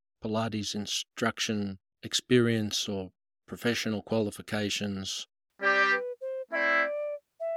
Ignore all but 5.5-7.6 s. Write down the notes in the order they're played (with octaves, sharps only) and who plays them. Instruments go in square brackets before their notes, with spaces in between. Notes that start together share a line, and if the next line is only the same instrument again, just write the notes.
[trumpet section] G3 C4 G4 [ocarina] D5
[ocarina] B4
C5
[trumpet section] A3 C4 E4 [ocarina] D5 E5
[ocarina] E5